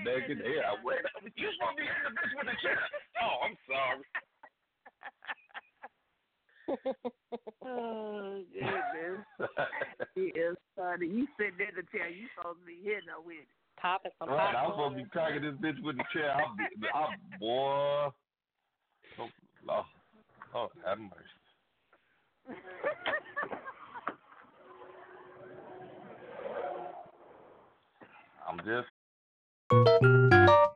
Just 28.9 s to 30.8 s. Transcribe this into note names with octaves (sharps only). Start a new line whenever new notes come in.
A#2 B4 C#6
A#4 E5
B2 G4 F6
G2 F4 F#5 F6 G#6
D5 A#5 D6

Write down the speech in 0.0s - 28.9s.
naked. Yeah, wait. You supposed to be hitting the bitch with the chair. Oh, I'm sorry. oh goodness. He is funny. You sit there to tell you supposed to be hitting her with it. Popping some Right, I was supposed to be cracking this bitch with the chair. I'll be, I, boy. Oh, Lord, oh, have mercy. I'm just